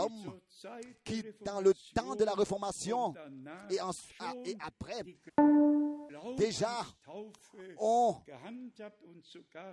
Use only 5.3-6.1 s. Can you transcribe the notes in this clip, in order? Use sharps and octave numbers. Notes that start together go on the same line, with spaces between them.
D4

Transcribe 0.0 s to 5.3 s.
hommes qui, dans le temps de la Réformation et, en- ah, et après,